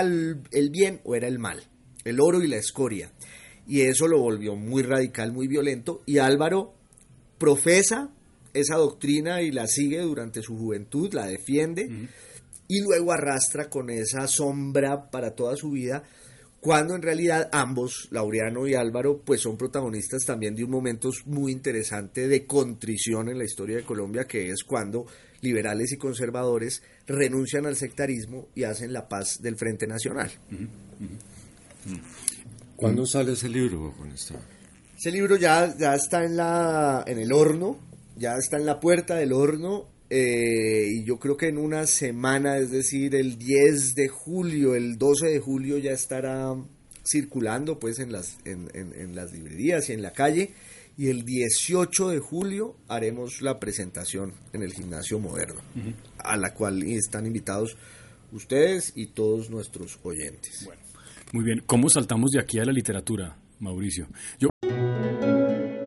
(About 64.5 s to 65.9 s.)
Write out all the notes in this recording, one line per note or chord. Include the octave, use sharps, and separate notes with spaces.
F#4
B2
A3
B3
A3 C#4
A3 D4